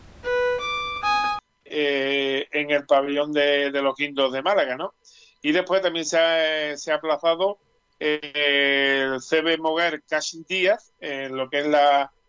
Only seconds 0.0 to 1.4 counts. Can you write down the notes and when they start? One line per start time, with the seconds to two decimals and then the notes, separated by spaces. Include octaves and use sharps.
0.23 B4
0.60 D6
1.03 G#5 D#6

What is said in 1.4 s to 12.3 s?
eh, en el pabellón de, de los Quintos de Málaga, ¿no? Y después también se ha, se ha aplazado eh, el CB Moguer Cashin Díaz, en lo que es la